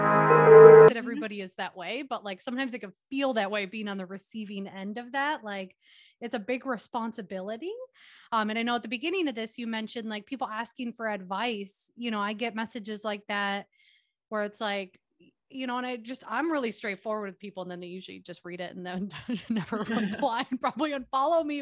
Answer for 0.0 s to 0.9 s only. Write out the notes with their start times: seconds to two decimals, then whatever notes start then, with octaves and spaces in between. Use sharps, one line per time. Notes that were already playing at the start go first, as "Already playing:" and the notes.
Already playing: D#3 G#3 C4 E4 G#4
0.30 A#4
0.47 A4
0.65 A#4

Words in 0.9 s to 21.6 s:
that everybody is that way, but like sometimes it can feel that way being on the receiving end of that. Like it's a big responsibility. Um, and I know at the beginning of this, you mentioned like people asking for advice. You know, I get messages like that where it's like, you know, and I just I'm really straightforward with people, and then they usually just read it and then never reply and probably unfollow me.